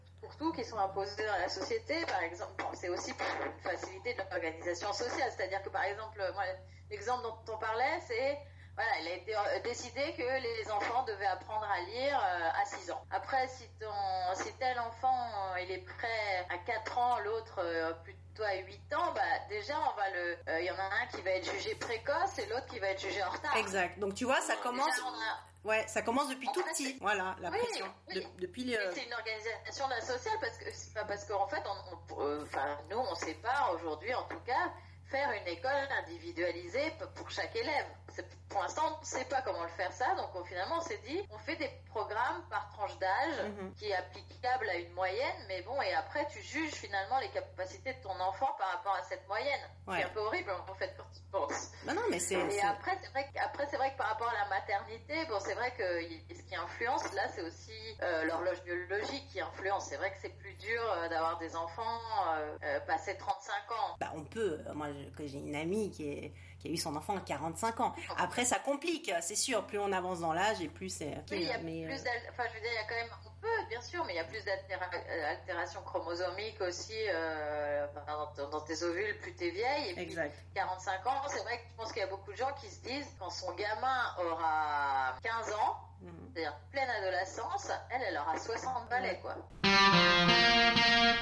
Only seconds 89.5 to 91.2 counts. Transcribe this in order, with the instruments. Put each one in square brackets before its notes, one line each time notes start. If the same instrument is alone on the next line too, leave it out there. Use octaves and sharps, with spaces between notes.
[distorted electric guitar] G3
F3
A#3
A#3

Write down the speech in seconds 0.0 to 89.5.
pour tout qui sont imposés dans la société. Par exemple, c'est aussi pour une facilité de l'organisation sociale. C'est-à-dire que par exemple, moi, l'exemple dont on parlait, c'est voilà, il a été euh, décidé que les enfants devaient apprendre à lire euh, à 6 ans. Après, si, ton, si tel enfant euh, il est prêt à 4 ans, l'autre plutôt à 8 ans, bah déjà on va le, il y en a un qui va être jugé précoce et l'autre qui va être jugé en retard. Exact. Donc tu vois, ça commence. Ouais, ça commence depuis tout petit. Voilà, la pression. depuis. C'est une organisation de la sociale parce que c'est pas parce qu'en fait, on, enfin nous on sait pas aujourd'hui en tout cas faire une école individualisée pour chaque élève. Pour l'instant, on ne sait pas comment le faire ça, donc finalement on s'est dit, on fait des programmes par tranche d'âge mhm. qui est applicable à une moyenne, mais bon, et après tu juges finalement les capacités de ton enfant par rapport à cette moyenne. C'est un peu horrible en fait quand tu penses. Non, non, mais c'est. Et après, c'est vrai, que par rapport à la maternité, bon, c'est vrai que ce qui influence là, c'est aussi euh, l'horloge biologique qui influence. C'est vrai que c'est plus dur euh, d'avoir des enfants euh, passé 35 ans. Bah, on peut. Moi, que j'ai une amie qui, est, qui a eu son enfant à 45 ans. Après, ça complique, c'est sûr. Plus on avance dans l'âge et plus c'est. il y a plus enfin, je veux dire, il y a quand même, on peut, bien sûr, mais il y a plus d'altérations chromosomiques aussi euh, dans, dans, tes ovules, plus t'es vieille. Et exact. 45 ans, c'est vrai que je pense qu'il y a beaucoup de gens qui se disent, quand son gamin aura 15 ans, mhm. c'est-à-dire pleine adolescence, elle, elle aura 60 balais, quoi.